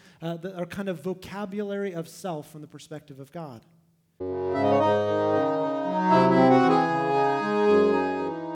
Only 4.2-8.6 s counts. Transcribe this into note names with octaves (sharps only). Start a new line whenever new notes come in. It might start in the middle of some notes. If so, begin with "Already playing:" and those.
Already playing: F#2
C#3
G#2 E5
D#5
C#5
G#2 D#4 D#5
D#3
C#3
D#4
F#3
C3 E4 E5
E4 E5
C4
F#4 F#5
E3
G#4 G#5
C#3
D#4
G#3
F#2
D#4
E3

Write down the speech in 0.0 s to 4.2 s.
uh, the, our kind of vocabulary of self from the perspective of God.